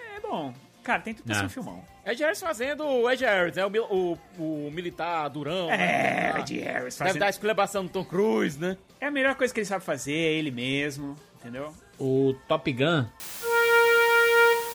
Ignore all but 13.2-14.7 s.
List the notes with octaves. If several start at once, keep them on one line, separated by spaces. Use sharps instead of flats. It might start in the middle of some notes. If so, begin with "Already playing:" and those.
A#4